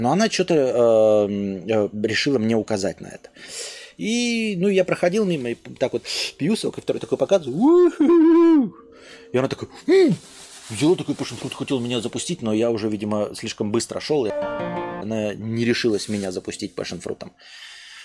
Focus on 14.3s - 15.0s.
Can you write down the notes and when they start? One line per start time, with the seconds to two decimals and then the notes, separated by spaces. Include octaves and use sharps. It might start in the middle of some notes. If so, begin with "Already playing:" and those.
Already playing: D4 D5
14.42 A#3
14.59 F3
14.76 F3